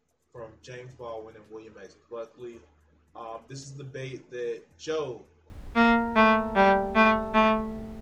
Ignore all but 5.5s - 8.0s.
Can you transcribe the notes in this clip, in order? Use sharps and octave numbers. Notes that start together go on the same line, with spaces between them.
A#3
A3
G3
A3
A3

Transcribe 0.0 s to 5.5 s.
from James Baldwin and William X. Buckley. Um, this is the debate that Joe